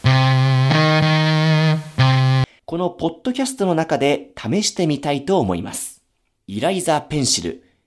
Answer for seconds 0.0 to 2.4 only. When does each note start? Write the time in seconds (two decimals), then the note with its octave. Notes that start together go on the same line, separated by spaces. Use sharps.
0.05 C3
0.70 D#3
1.02 D#3
1.99 C3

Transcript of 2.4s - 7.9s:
このポッドキャストの中で試してみたいと思います。イライザペンシル。